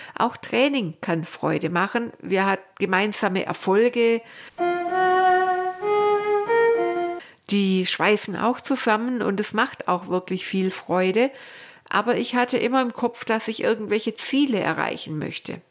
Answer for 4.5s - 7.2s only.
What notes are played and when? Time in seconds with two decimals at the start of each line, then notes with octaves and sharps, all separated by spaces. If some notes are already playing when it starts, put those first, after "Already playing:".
4.59 F4
4.90 F#4
5.84 G#4
6.47 A#4
6.78 F4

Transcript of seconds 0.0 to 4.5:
Auch Training kann Freude machen. Wir hatten gemeinsame Erfolge,